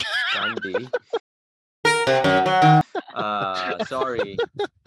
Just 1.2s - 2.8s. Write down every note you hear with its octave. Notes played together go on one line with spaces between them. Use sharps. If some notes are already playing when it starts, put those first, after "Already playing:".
A#4
C3
F#2
F#3
D#3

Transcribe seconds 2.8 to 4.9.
uh, sorry, I